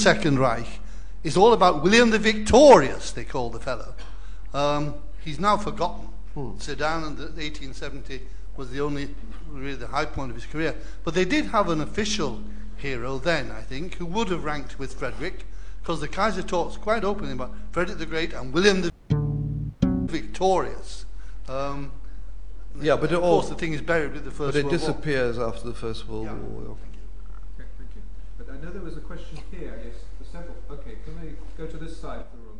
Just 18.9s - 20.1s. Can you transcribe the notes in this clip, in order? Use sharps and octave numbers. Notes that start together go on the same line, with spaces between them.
A1 D3
E1 A#1 F#3 C4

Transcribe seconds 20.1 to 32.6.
Victorious. Um, yeah, but of all, course the thing is buried with the First World War. But it disappears War. after the First World yeah. War. Okay, thank you. But I know there was a question here. Yes, the several. Okay, can we go to this side of the room